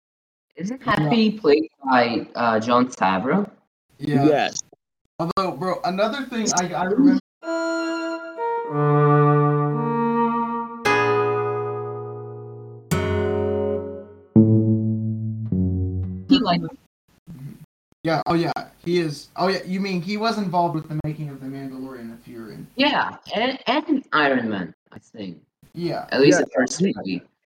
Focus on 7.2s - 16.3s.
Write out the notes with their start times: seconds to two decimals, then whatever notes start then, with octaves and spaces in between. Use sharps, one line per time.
7.44 E4 F6
8.38 A#4
8.70 D3
9.74 A#3
10.85 A#2 B3 D4 G#4
12.91 F#2 F#3 G#3
14.36 A2
15.52 F#2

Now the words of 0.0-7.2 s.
Isn't Happy played by uh, Jon Favreau? Yeah. Yes. Although, bro, another thing I, I remember.